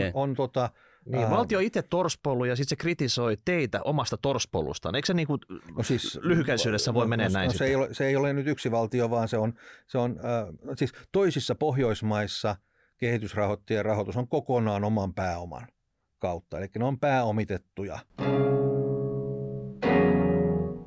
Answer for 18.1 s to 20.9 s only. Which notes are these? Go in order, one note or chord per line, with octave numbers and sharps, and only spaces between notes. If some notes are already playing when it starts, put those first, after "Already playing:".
C2 C#3 F5
E2 C#3 F#3 A#3 B3 C#4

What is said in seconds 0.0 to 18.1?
on, on tota, niin, ää... valtio itse torspollu ja sitten se kritisoi teitä omasta torspolusta. Eikö se niin kuin no siis, lyhykäisyydessä voi no, mennä no, näin? No, se, ei ole, se ei ole nyt yksi valtio, vaan se on, se on äh, siis toisissa Pohjoismaissa kehitysrahoittajien rahoitus on kokonaan oman pääoman kautta. Eli ne on pääomitettuja.